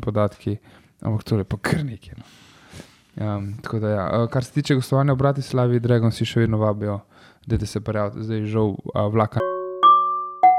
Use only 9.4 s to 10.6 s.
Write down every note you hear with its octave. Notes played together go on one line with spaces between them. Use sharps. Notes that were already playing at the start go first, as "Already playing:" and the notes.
Already playing: F#4 C#5 C#6
D6
F#5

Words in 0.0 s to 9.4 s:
podatki, ampak to je pa kar nekaj. No. Um, tako da, ja. Kar se tiče gostovanja v Bratislavi, Dragon si še vedno vabijo, da se prijavite. Zdaj žal vlaka